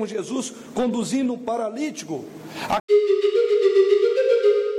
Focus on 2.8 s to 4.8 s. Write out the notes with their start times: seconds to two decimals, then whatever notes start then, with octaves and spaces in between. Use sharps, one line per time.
2.89 G#4
3.07 G4
3.21 G#4
3.35 A#4
3.48 G#4
3.62 G4
3.75 G4
3.89 G#4
4.02 A#4
4.16 C5
4.29 A#4
4.42 G#4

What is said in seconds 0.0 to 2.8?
Jesus conduzindo um paralítico. A